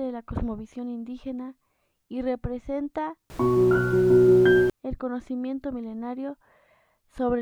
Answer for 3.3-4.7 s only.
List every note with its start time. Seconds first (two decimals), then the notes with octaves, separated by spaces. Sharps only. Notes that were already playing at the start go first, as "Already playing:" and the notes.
3.39 B2 C#6
3.56 F#3
3.71 F6
3.74 B2 F#6
3.92 F#3
4.10 B2
4.28 F#3
4.45 B2 G6